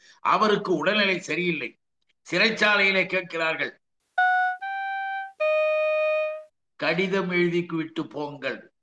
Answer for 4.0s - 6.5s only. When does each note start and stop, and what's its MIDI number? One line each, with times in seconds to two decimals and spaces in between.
4.18 4.51 78
4.62 5.25 79
5.41 6.42 75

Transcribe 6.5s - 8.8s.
கடிதம் எழுதி விட்டு போங்கள்.